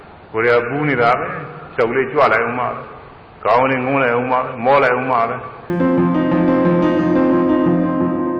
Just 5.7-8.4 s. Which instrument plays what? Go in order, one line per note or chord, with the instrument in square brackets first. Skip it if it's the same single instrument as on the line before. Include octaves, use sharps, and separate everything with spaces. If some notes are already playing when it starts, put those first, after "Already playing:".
Already playing: [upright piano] F3
C4
F3
D#4
F3
C4
F3
D#4
F3
C4
F3
D#4
F3
C4
F3
D#4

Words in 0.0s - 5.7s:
ကိုယ်ရဲ့ပူးနေတာပဲချုပ်လေးကြွလိုက်အောင်မပဲကောင်းလေးငုံးလိုက်အောင်မပဲမောလိုက်အောင်မပဲ